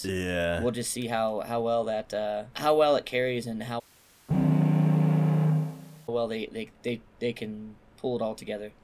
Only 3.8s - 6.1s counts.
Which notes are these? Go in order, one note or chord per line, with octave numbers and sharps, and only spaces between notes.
D#3 F#3 B3 C4